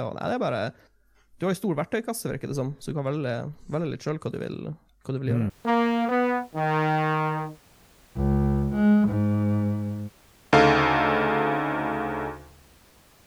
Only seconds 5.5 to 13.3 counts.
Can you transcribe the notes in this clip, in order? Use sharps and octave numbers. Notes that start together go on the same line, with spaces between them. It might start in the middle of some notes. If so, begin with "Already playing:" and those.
A#3
B3
D#3
C#2
G#3
G#2
D2 C#3 D#4 A4 F5